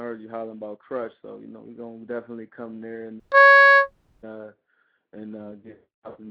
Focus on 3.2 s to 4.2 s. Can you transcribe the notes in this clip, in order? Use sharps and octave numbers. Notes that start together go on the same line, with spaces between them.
C#5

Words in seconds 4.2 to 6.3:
uh and uh get something.